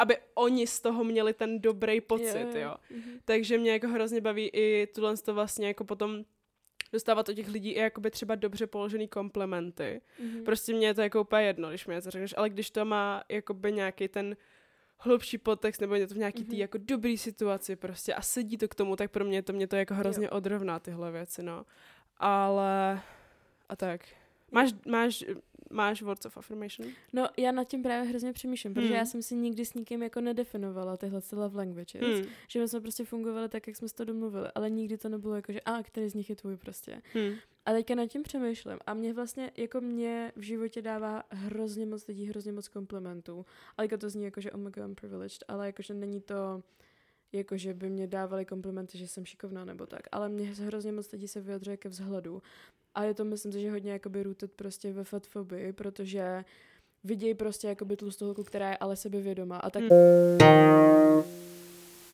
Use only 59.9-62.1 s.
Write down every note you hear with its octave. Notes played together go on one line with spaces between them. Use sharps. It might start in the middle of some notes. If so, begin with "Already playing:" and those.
Already playing: F3
D#3